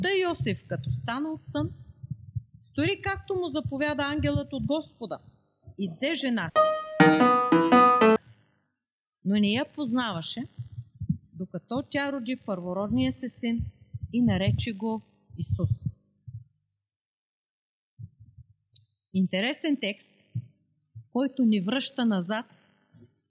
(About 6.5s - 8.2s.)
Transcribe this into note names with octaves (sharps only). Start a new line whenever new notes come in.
D#5
D#3
B3
E3
B3
A3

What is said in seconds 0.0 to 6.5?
тъй Йосиф, като стана от сън, стори както му заповяда ангелът от Господа и взе жена